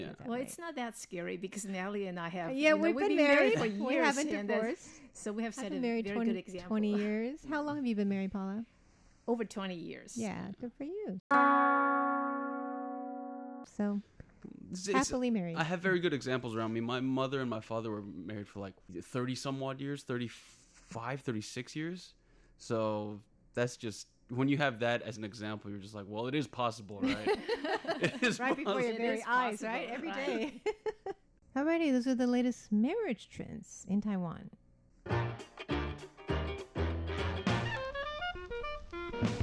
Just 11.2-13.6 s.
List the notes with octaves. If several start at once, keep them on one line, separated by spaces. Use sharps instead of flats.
B3 C#4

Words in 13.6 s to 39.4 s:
So it's- it's- happily married. I have very good examples around me. My mother and my father were married for like 30 some odd years, 35, 36 years. So that's just when you have that as an example, you're just like, well, it is possible, right? it is right before your very eyes, possible, right? Every right. day. Alrighty, those are the latest marriage trends in Taiwan.